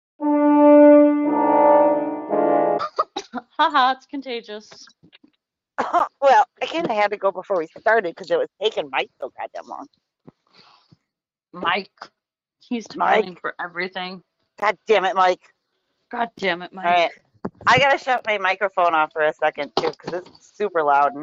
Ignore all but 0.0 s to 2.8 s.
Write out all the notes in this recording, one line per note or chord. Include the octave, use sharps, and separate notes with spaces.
D4
A1 D2 D4 D#4
E3 G#3 A3 D4 F4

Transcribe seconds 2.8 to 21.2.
Haha, it's contagious. well, I kind of had to go before we started because it was taking Mike so goddamn long. Mike. He's calling for everything. God damn it, Mike. God damn it, Mike. All right. I gotta shut my microphone off for a second too because it's super loud in